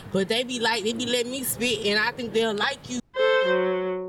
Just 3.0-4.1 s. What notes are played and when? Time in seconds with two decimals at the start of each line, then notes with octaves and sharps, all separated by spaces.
3.16 A4 C5
3.46 F#3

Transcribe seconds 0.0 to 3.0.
but they be like they be letting me spit, and I think they'll like you.